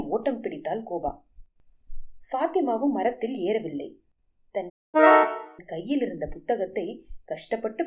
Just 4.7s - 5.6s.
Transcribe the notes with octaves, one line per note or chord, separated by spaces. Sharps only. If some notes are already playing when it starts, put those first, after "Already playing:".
D#4 F#4 A4 A#4 E5